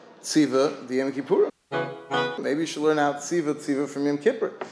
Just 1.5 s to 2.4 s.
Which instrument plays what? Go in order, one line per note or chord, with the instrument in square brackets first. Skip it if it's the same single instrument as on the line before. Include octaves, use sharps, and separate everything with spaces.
[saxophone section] C#3 E3 B3 F#4 B4
C#3 E3 B3 F#4 B4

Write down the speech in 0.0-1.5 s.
Tziva, the Yom Kippur.